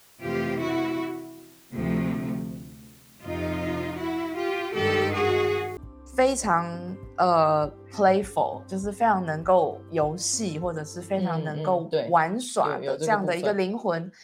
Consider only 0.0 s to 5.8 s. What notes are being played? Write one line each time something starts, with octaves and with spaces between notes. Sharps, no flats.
F2 C3 E3 A3 F4 G4
E4 F#4
D2 C3 F3 A3
F2 C3 F3 D#4 F4
E4 F#4
F4 G4
G2 D#3 G#3 G4 A4
F#4 G#4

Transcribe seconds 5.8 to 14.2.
非常 呃 playful，就是非常能够游戏，或者是非常能够玩耍的这样的一个灵魂。